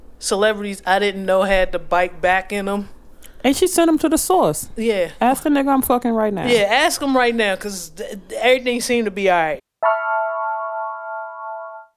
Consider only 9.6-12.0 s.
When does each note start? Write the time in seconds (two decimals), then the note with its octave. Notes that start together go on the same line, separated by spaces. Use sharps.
9.83 E5 A5 B5 C#6 F6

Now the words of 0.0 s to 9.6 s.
celebrities I didn't know had the bike back in them. And she sent him to the source. Yeah, Ask the nigga I'm fucking right now. yeah. Ask them right now because th- everything seemed to be all right.